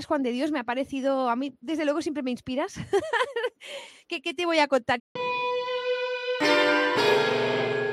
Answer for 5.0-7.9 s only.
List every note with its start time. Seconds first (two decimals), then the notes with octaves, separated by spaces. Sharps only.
5.16 B4
6.40 D4 F4 G4
6.96 B2 A3 G4 G#4 A#4